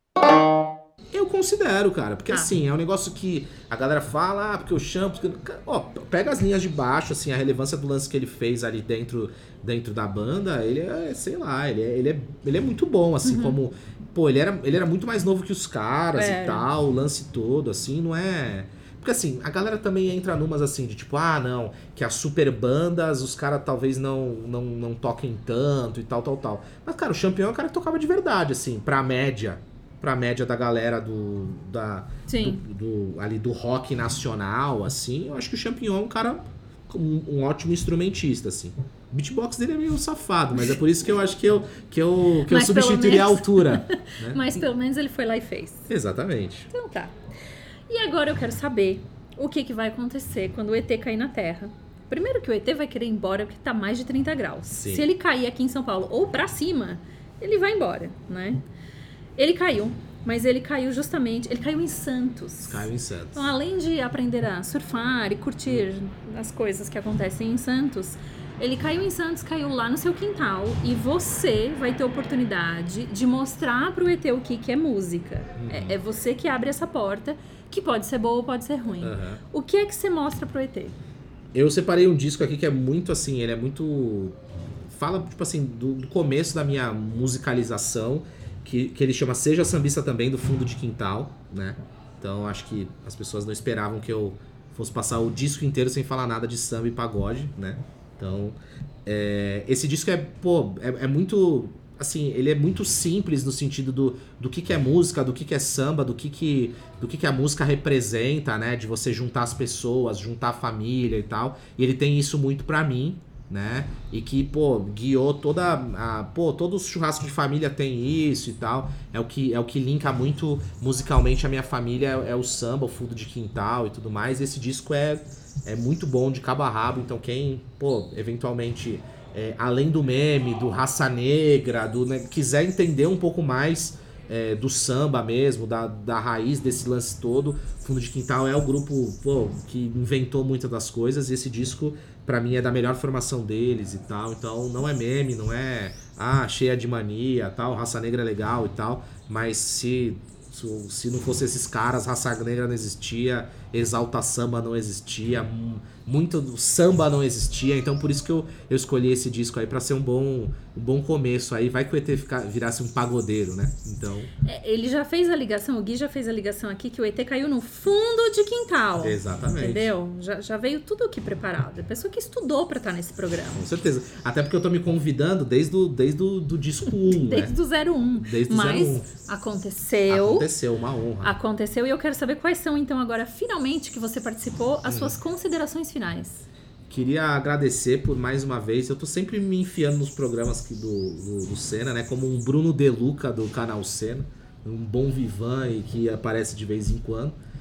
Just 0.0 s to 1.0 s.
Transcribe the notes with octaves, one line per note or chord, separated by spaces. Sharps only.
F#4
D4
D#3